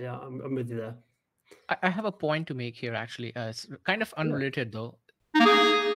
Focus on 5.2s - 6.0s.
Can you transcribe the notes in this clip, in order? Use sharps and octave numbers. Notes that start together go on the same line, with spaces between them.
D#4
A#3
G#4